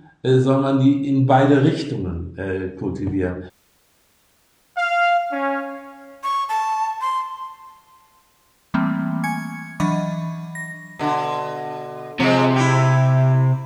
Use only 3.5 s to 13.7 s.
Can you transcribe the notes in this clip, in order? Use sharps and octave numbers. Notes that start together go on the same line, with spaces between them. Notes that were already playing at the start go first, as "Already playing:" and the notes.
F5
C#4
C#6
A5
C6
E3 G3 A3 A#3 C4
G#5 C#6 G#6 C#7
E3 F#3 D4 D#5 B5 C#6
A#6
B2 D3
C3 F3 G#3
E4 G4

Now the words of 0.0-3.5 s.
äh, soll man die in beide Richtungen äh, kultivieren.